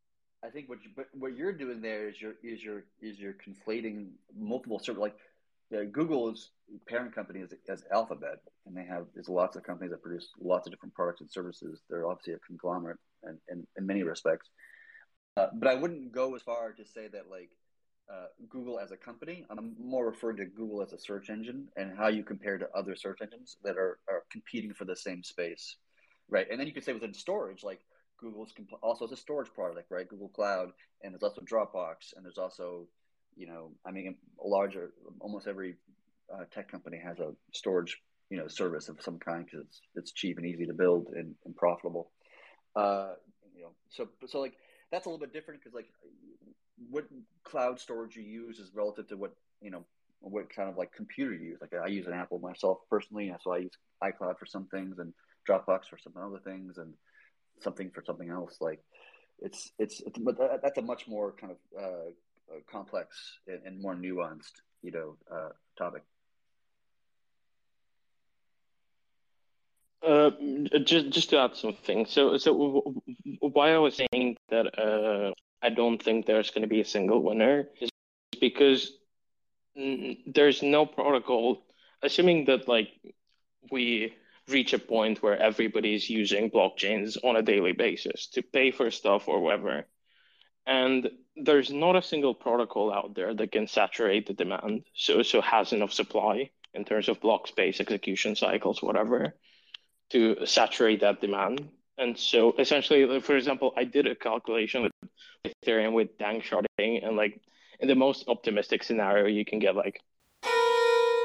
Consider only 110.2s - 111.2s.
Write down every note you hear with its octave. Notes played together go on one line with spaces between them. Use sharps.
A#4 B4